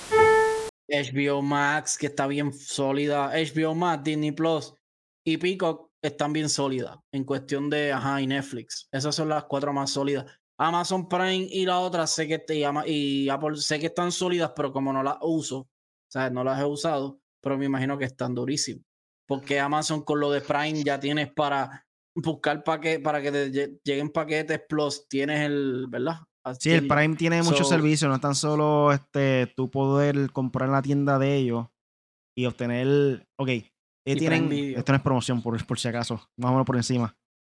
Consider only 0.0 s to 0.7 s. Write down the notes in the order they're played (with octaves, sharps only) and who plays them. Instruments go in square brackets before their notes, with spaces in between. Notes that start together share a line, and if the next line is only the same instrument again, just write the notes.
[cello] A4